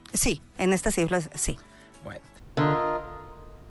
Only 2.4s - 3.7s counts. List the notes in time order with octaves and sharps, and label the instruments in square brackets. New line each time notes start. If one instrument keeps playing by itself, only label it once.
[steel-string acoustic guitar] D3 [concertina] F4 A#4 D#5